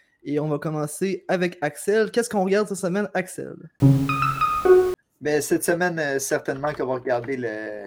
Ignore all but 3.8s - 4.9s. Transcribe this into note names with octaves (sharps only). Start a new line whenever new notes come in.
C#3
D#6
E6
D#6
F#4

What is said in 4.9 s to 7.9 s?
Ben, Cette semaine, euh, certainement qu'on va regarder